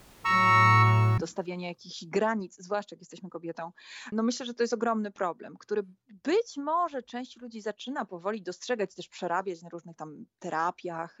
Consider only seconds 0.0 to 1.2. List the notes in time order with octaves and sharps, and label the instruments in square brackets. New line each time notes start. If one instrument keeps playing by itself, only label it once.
[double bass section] A2 F#3 [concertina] A#5 C#6 E6